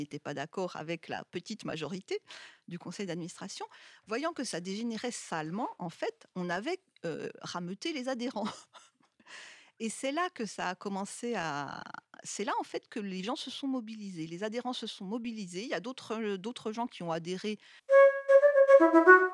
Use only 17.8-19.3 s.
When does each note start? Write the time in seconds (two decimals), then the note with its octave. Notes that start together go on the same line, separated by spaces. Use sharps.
17.90 C#5
18.29 C#5
18.41 D5
18.54 C#5
18.68 C#5
18.80 E4
18.93 E4
19.06 F#4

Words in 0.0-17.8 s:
n'était pas d'accord avec la petite majorité du conseil d'administration, voyant que ça dégénérait salement, en fait, on avait euh, rameuté les adhérents. Et c'est là que ça a commencé à. C'est là, en fait, que les gens se sont mobilisés. Les adhérents se sont mobilisés. Il y a d'autres gens qui ont adhéré